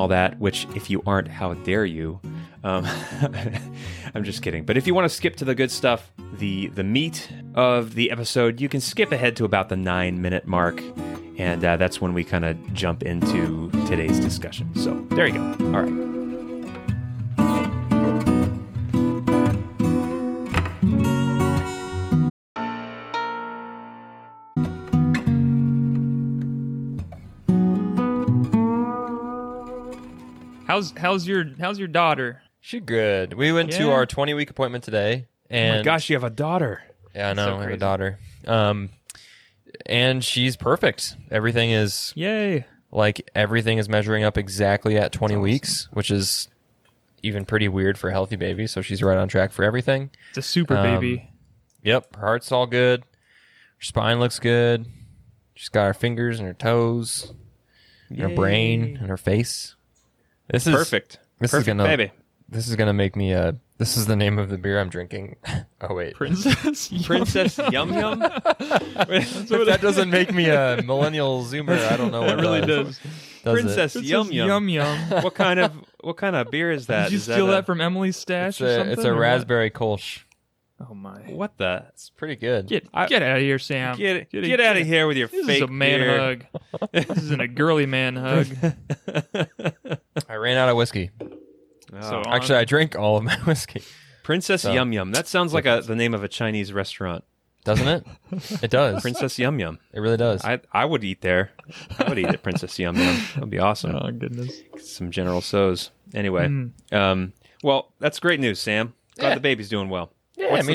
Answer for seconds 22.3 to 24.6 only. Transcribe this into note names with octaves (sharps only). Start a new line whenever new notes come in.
A#1 A#2 A4
A#4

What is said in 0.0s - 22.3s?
all that, which if you aren't, how dare you? Um, I'm just kidding. But if you want to skip to the good stuff, the the meat of the episode, you can skip ahead to about the nine minute mark. And uh, that's when we kind of jump into today's discussion. So there you go. All right.